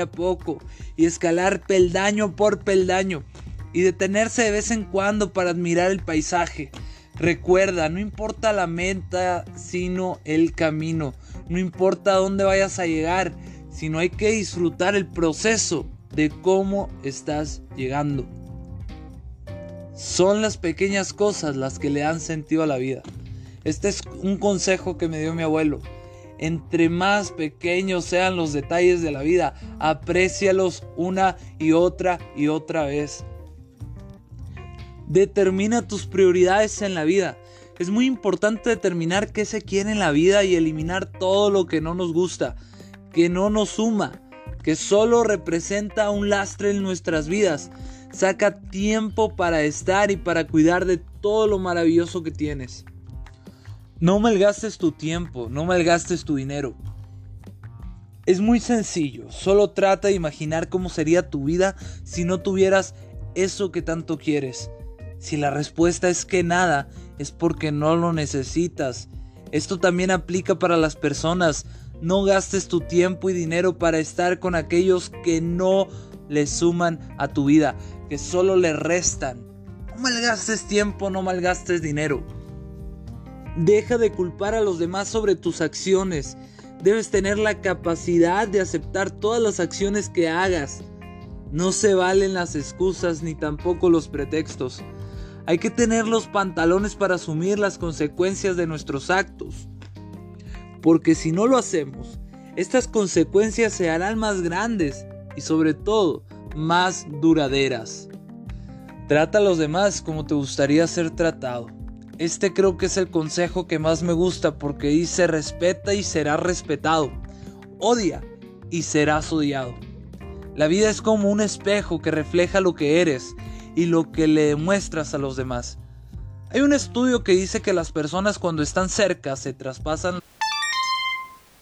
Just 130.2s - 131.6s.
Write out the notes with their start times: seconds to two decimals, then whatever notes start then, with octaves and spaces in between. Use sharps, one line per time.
130.41 A5
130.52 D6
130.62 A#6
130.72 C6
130.83 C6